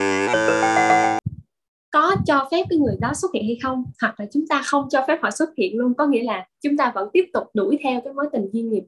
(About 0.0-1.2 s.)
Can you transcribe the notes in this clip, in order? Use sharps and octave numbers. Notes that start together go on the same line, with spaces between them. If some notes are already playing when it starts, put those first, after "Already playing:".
Already playing: G2
B2
A2 C#5
B4
G5
F#5
F#5
G5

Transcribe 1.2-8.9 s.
có cho phép cái người đó xuất hiện hay không hoặc là chúng ta không cho phép họ xuất hiện luôn. Có nghĩa là chúng ta vẫn tiếp tục đuổi theo cái mối tình duyên nghiệp